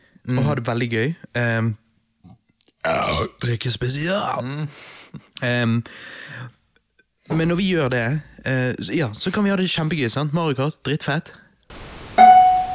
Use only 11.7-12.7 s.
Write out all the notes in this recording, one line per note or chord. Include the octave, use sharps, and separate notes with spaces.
F#5